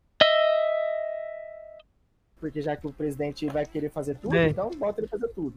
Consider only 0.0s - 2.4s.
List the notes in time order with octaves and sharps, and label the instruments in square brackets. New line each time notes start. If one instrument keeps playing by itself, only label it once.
[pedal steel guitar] D#5 E5 E6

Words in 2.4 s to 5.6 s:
Porque já que o presidente vai querer fazer tudo, É. então bota ele fazer tudo.